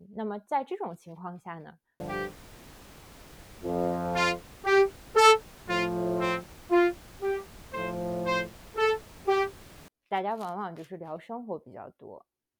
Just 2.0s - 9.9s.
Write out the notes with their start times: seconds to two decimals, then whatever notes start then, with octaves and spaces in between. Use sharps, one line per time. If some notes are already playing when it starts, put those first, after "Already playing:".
Already playing: G2 D3 F3
2.08 G4
3.62 F2 F3
4.14 F4
4.65 G4
5.15 A4
5.67 A2 F3 F4
6.19 C4
6.71 F4
7.21 G4
7.72 A2 F3 C5
8.25 C5
8.76 A4
9.27 G4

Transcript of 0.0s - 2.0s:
那么在这种情况下呢，